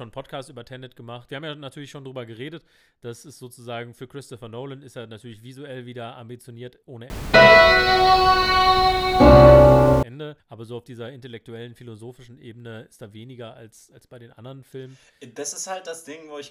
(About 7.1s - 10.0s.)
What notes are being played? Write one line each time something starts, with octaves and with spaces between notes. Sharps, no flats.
F#4 B4 E5
C2 C#4 D4 F4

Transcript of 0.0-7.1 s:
schon einen Podcast über Tenet gemacht. Wir haben ja natürlich schon drüber geredet. Das ist sozusagen für Christopher Nolan ist er natürlich visuell wieder ambitioniert ohne